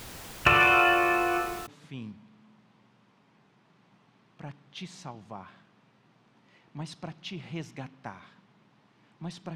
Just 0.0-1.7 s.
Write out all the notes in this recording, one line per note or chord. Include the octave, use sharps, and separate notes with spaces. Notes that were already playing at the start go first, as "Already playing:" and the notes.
F4 F#4 A4 B4 D5